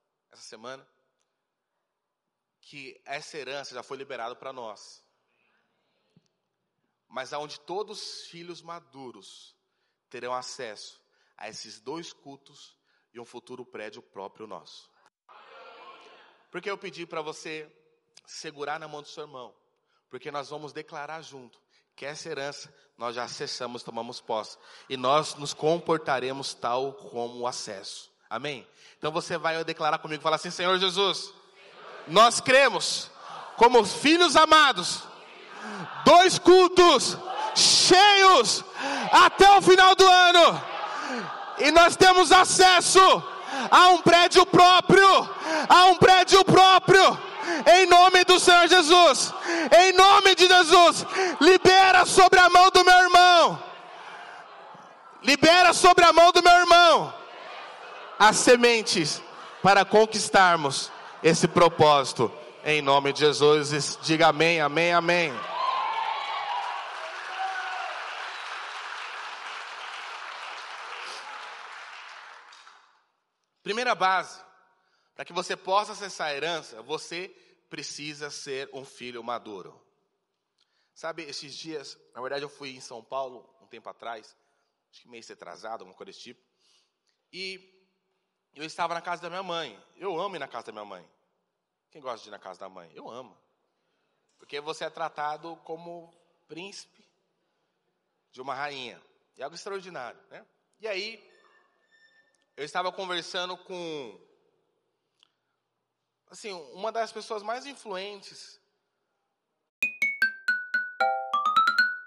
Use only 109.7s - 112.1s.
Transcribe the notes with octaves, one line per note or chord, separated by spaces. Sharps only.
D#7
C#7
G6
F#6
F#6
C5 E5 G5 F6
D6
D#6
E6
F6
F#6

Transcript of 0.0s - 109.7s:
essa semana? Que essa herança já foi liberada para nós. Mas aonde todos os filhos maduros terão acesso a esses dois cultos e um futuro prédio próprio nosso. Porque eu pedi para você segurar na mão do seu irmão, porque nós vamos declarar junto que essa herança nós já acessamos, tomamos posse, e nós nos comportaremos tal como o acesso. Amém? Então você vai declarar comigo, falar assim, Senhor Jesus, nós cremos, como filhos amados, dois cultos cheios até o final do ano, e nós temos acesso a um prédio próprio, a um prédio próprio, em nome do Senhor Jesus, em nome de Jesus, libera sobre a mão do meu irmão, libera sobre a mão do meu irmão as sementes para conquistarmos esse propósito. Em nome de Jesus, diga amém, amém, amém. Primeira base, para que você possa acessar a herança, você precisa ser um filho maduro. Sabe, esses dias, na verdade eu fui em São Paulo um tempo atrás, acho que meio atrasado, alguma coisa desse tipo, e eu estava na casa da minha mãe. Eu amo ir na casa da minha mãe. Quem gosta de ir na casa da mãe? Eu amo. Porque você é tratado como príncipe de uma rainha. É algo extraordinário, né? E aí, eu estava conversando com, assim, uma das pessoas mais influentes